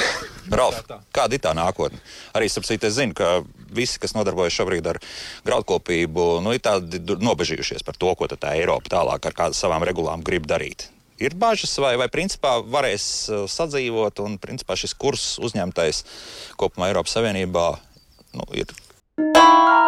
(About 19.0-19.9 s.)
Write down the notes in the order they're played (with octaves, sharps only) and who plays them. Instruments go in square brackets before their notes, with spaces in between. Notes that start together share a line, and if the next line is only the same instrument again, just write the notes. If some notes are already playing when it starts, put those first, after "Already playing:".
[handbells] D#4
[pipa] E4 [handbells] F5 G5 C#6
[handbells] A#5 F6